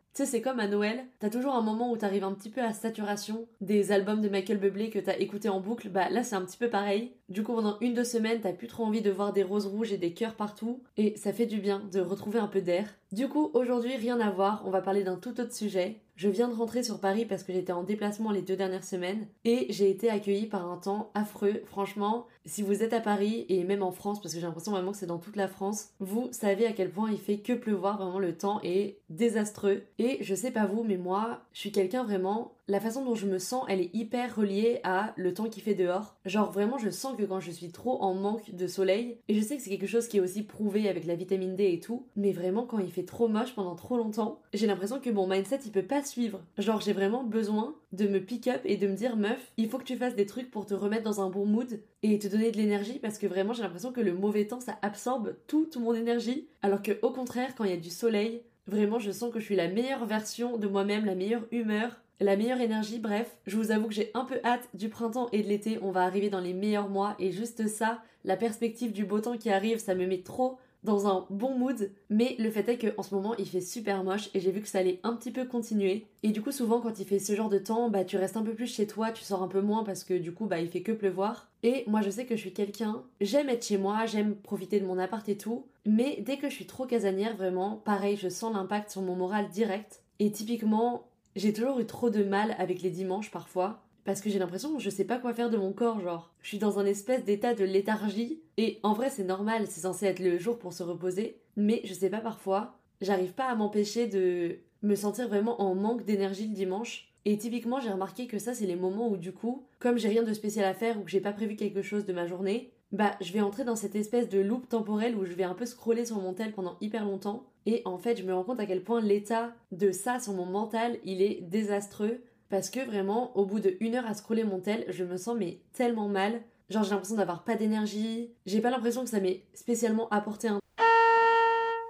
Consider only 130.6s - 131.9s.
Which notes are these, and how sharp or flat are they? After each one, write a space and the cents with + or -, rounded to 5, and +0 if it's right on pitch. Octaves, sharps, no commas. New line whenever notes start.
A#4 -35